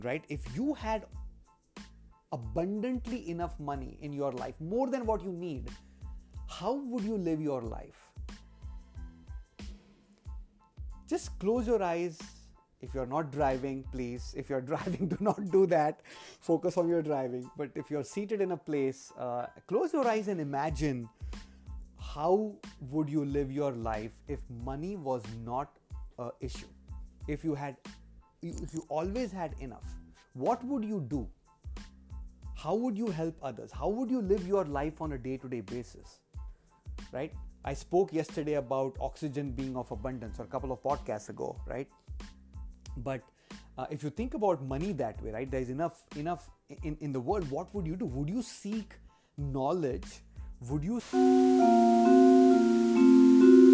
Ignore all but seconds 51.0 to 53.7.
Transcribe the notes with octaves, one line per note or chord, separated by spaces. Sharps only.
C4 F#4 F#5
A#3 F4 F5
C4 F#4
A#3 F4
A3 C4 F4
C4 F4 F#4